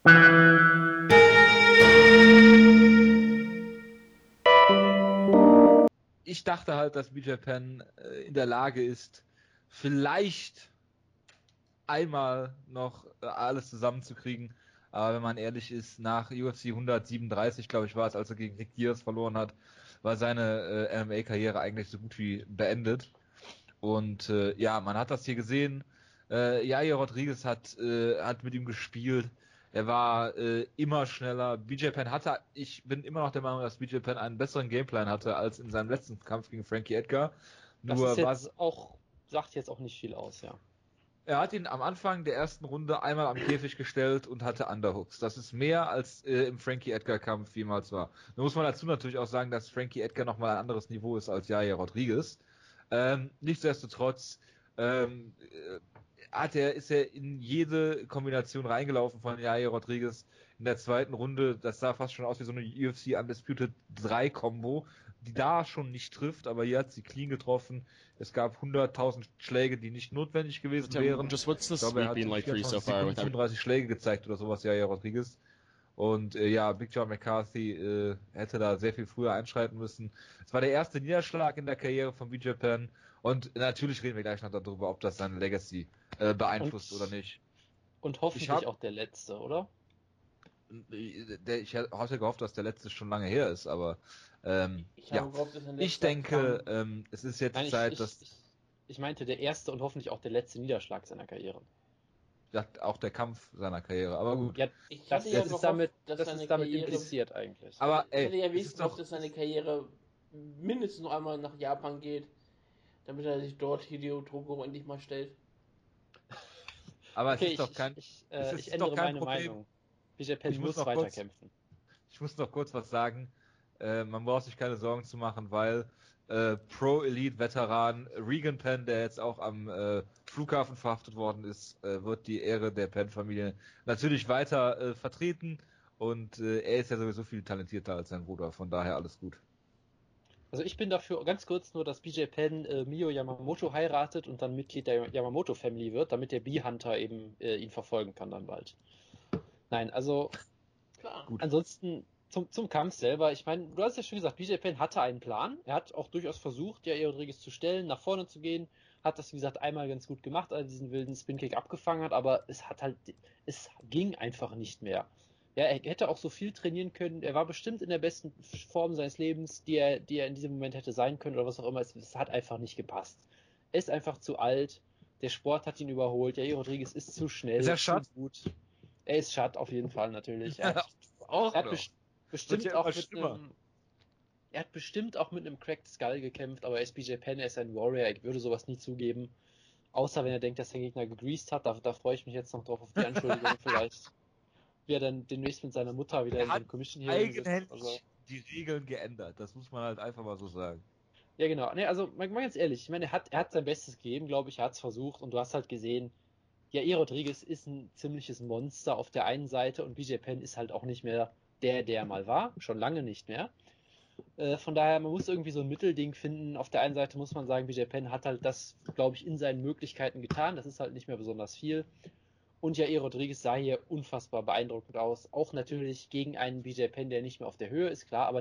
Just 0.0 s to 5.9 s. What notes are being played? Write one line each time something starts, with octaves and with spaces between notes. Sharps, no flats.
E3
G#3 A#4
D2 F3
B4 D5 E5 B5
G3
A#3 D4 D#4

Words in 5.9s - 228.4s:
ich dachte halt, dass BJ Penn äh, in der Lage ist, vielleicht einmal noch äh, alles zusammenzukriegen. Aber wenn man ehrlich ist, nach UFC 137, glaube ich, war es, als er gegen Rick Gears verloren hat, war seine äh, MMA-Karriere eigentlich so gut wie beendet. Und äh, ja, man hat das hier gesehen. Äh, Jair Rodriguez hat, äh, hat mit ihm gespielt. Er war äh, immer schneller. BJ Penn hatte, ich bin immer noch der Meinung, dass BJ Penn einen besseren Gameplan hatte als in seinem letzten Kampf gegen Frankie Edgar. Nur das ist jetzt auch, sagt jetzt auch nicht viel aus, ja. Er hat ihn am Anfang der ersten Runde einmal am Käfig gestellt und hatte Underhooks. Das ist mehr als äh, im Frankie Edgar Kampf jemals war. Da muss man dazu natürlich auch sagen, dass Frankie Edgar nochmal ein anderes Niveau ist als Jair Rodriguez. Ähm, nichtsdestotrotz ähm, äh, hat er, ist er in jede Kombination reingelaufen von Jair Rodriguez in der zweiten Runde. Das sah fast schon aus wie so eine UFC Undisputed 3 Combo, die da schon nicht trifft, aber hier hat sie clean getroffen. Es gab 100.000 Schläge, die nicht notwendig gewesen wären. Just what's the ich glaube, er hat like so far 35 Schläge gezeigt oder sowas, Jair Rodriguez. Und äh, ja, Big John McCarthy äh, hätte da sehr viel früher einschreiten müssen. Es war der erste Niederschlag in der Karriere von BJ Penn. Und natürlich reden wir gleich noch darüber, ob das seine Legacy äh, beeinflusst und, oder nicht. Und hoffentlich hab, auch der letzte, oder? Der, ich hatte gehofft, dass der letzte schon lange her ist, aber ähm, ich, ja. gehofft, ich denke, ähm, es ist jetzt Nein, Zeit, ich, dass. Ich, ich meinte der erste und hoffentlich auch der letzte Niederschlag seiner Karriere auch der Kampf seiner Karriere. Aber gut. Ja, ich das, ja ist damit, dass das ist damit Karriere, impliziert eigentlich. Aber ey, ich hätte ja wenigstens doch, dass seine Karriere mindestens noch einmal nach Japan geht, damit er sich dort Hideo Togo endlich mal stellt. Aber okay, es ist ich, doch kein, ich, ich, äh, ich ändere meine Problem. Meinung. BJ Penn muss, muss weiterkämpfen. Ich muss noch kurz was sagen. Äh, man braucht sich keine Sorgen zu machen, weil äh, Pro-Elite-Veteran Regan Penn, der jetzt auch am äh, Flughafen verhaftet worden ist, äh, wird die Ehre der Penn-Familie natürlich weiter äh, vertreten. Und er ist ja sowieso viel talentierter als sein Bruder, von daher alles gut. Also ich bin dafür ganz kurz nur, dass BJ Penn äh, Mio Yamamoto heiratet und dann Mitglied der Yamamoto Family wird, damit der Bee-Hunter eben äh, ihn verfolgen kann dann bald. Nein, also Klar. Gut. ansonsten zum, zum Kampf selber, ich meine, du hast ja schon gesagt, BJ Penn hatte einen Plan. Er hat auch durchaus versucht, ja, Rodriguez zu stellen, nach vorne zu gehen. Hat das, wie gesagt, einmal ganz gut gemacht, als er diesen wilden Spin-Kick abgefangen hat, aber es hat halt, es ging einfach nicht mehr. Ja, er hätte auch so viel trainieren können. Er war bestimmt in der besten Form seines Lebens, die er, die er in diesem Moment hätte sein können oder was auch immer. Es, es hat einfach nicht gepasst. Er ist einfach zu alt. Der Sport hat ihn überholt. Ja, Rodriguez ist zu schnell. Ist er Schatt? Gut. Er ist Schatt auf jeden Fall natürlich. Er hat, auch er hat, bestimmt ja auch mit einem, er hat bestimmt auch mit einem Cracked Skull gekämpft, aber SBJ Penn ist ein Warrior, ich würde sowas nie zugeben. Außer wenn er denkt, dass der Gegner gegreased hat, da, da freue ich mich jetzt noch drauf auf die Anschuldigung vielleicht. Wie er dann demnächst mit seiner Mutter wieder er in den Commission hier eigenhändig also, die Regeln geändert, das muss man halt einfach mal so sagen. Ja, genau. Nee, also, mal, mal ganz ehrlich, ich meine, er hat, er hat sein Bestes gegeben, glaube ich, er hat es versucht und du hast halt gesehen, ja, E. Rodriguez ist ein ziemliches Monster auf der einen Seite und BJ Penn ist halt auch nicht mehr der, der mal war, schon lange nicht mehr. Äh, von daher, man muss irgendwie so ein Mittelding finden. Auf der einen Seite muss man sagen, BJ Penn hat halt das, glaube ich, in seinen Möglichkeiten getan. Das ist halt nicht mehr besonders viel. Und Jair Rodriguez sah hier unfassbar beeindruckend aus. Auch natürlich gegen einen BJ Penn, der nicht mehr auf der Höhe ist, klar, aber